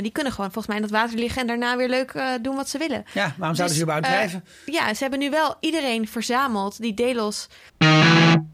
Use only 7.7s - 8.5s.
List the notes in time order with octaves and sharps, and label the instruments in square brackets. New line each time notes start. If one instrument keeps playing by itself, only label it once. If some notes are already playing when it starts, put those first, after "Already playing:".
[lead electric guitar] D#3
D2 E3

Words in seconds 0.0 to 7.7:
Die kunnen gewoon volgens mij in dat water liggen en daarna weer leuk eh, doen wat ze willen. Ja, waarom zouden ze Dus, überhaupt eh, drijven? Ja, ze hebben nu wel iedereen verzameld, die Delos